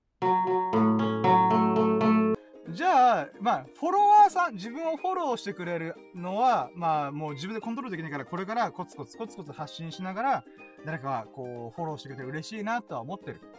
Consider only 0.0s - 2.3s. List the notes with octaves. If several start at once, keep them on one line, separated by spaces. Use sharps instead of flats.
F#3
F#3
A2
C#4
F#3
A3
A3
A3